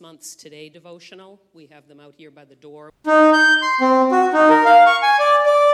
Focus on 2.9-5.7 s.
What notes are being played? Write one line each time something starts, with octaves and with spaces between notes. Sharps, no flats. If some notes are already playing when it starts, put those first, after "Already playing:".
D#4
G6
C6
C4
F#4
D#4
A#4
F5
C#6
G#5
D5
D5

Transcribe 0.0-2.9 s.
month's Today devotional, we have them out here by the door